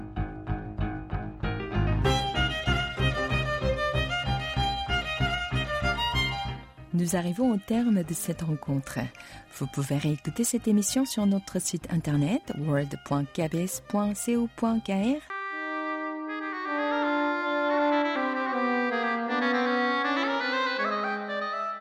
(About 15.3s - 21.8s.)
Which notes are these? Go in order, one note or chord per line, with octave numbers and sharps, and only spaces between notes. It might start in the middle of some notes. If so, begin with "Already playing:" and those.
Already playing: G4
D#4
G#4
G4
F#4
D4 G4
G#4
A#4
F4
D4
F#4
F4
E4
E4
C4 G4
G4
F#4
B3 G4
A#3 G#4
G4
B3 D4
C#4
C4
C#4
C#4 D4
E4
A4
A#4
C4 B4
C5
B4
G#3 C#5
E5
D#5
G5
D5
D#5
E5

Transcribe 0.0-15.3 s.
Nous arrivons au terme de cette rencontre. Vous pouvez réécouter cette émission sur notre site internet world.kbs.co.kr